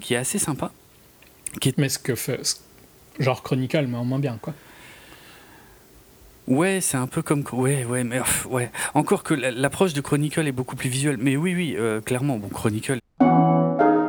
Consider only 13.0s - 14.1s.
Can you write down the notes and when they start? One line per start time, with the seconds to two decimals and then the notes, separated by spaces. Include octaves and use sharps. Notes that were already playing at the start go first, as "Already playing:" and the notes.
13.20 E3 B3 C#4 F#5
13.79 D#4 G#4 F5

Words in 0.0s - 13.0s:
qui est assez sympa. Mais ce que fait. Genre Chronicle, mais en moins bien, quoi. Ouais, c'est un peu comme ouais, ouais, mais ouais. Encore que la- l'approche de Chronicle est beaucoup plus visuelle, mais oui, oui, euh, clairement, bon, Chronicle